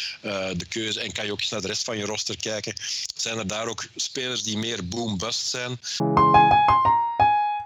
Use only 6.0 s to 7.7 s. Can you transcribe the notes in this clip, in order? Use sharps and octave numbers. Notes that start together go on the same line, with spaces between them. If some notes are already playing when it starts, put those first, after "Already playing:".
Already playing: C#3 E3 G#3
C6
G#5
G#5
C6
A#5
G#5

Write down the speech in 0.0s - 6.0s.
uh, de keuze. En kan je ook eens naar de rest van je roster kijken. Zijn er daar ook spelers die meer boom-bust zijn?